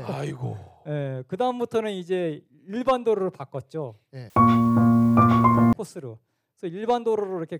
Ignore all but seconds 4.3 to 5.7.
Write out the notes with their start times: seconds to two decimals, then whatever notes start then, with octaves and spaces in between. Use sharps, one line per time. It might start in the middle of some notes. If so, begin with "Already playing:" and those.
4.36 A#2 C#6
4.77 A#2
5.17 A#2 D6
5.31 C#6
5.44 C6
5.57 A#2